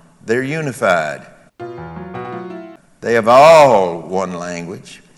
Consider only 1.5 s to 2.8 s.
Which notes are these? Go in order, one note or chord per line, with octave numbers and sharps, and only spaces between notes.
B2 F4
E2
F#3
B2 F#4
F#4
F#3 F4
E4